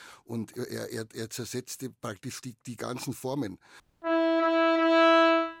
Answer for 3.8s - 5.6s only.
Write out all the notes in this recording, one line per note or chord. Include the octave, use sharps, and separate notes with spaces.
E4
E4
E4